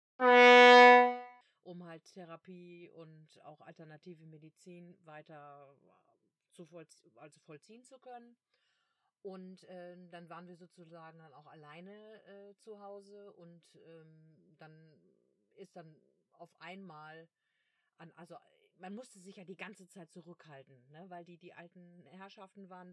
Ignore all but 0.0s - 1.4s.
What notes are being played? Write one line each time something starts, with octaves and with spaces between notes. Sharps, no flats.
B3